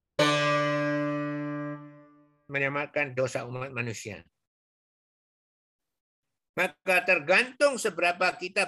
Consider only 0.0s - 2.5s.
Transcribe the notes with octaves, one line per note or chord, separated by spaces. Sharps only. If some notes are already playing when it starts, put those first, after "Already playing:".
D3 D4 D5